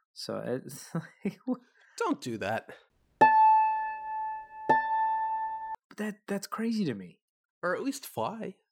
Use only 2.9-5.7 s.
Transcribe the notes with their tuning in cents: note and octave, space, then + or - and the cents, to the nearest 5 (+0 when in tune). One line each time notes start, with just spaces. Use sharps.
A5 -15
A5 +5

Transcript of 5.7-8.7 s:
that that's crazy to me. Or at least fly